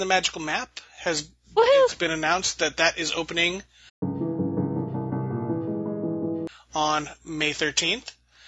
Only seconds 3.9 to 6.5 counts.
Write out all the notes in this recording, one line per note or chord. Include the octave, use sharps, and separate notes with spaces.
C#2
E3
C#2
C#2
C2
C2
C2
A#2
E3
G#3
G#3
E3
E3